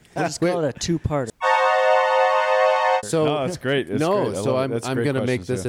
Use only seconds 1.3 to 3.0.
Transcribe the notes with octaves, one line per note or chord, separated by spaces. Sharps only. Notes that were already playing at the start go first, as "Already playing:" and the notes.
C5 D#5 F#5 A5 A#5 C#6